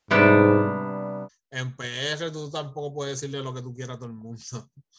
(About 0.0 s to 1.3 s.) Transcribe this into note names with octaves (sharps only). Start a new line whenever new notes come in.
G#2 C3 G3 B3 D4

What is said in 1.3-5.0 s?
en PR tú tampoco puedes decirle lo que tú quieras a todo el mundo.